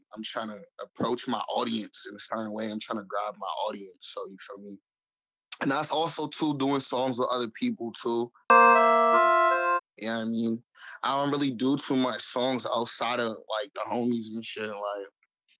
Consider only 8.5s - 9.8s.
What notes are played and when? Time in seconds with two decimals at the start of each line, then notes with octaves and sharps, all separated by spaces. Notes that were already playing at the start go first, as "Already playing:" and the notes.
Already playing: A#3 C5
8.75 E5
9.13 F4
9.51 C5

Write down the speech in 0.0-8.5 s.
I'm trying to approach my audience in a certain way. I'm trying to grab my audience. So you feel me? And that's also too doing songs with other people too.